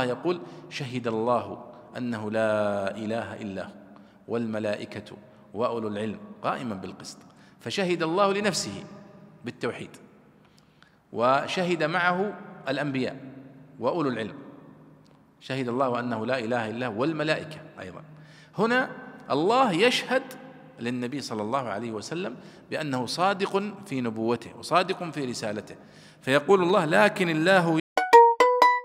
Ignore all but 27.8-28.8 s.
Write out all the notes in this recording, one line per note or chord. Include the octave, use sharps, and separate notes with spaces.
F#5
A#4
B4
B5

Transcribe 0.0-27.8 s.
يقول شهد الله أنه لا إله إلا هو والملائكة وأولو العلم قائما بالقسط. فشهد الله لنفسه بالتوحيد وشهد معه الأنبياء وأولو العلم. شهد الله أنه لا إله إلا هو والملائكة أيضا. هنا الله يشهد للنبي صلى الله عليه وسلم بأنه صادق في نبوته وصادق في رسالته. فيقول الله لكن الله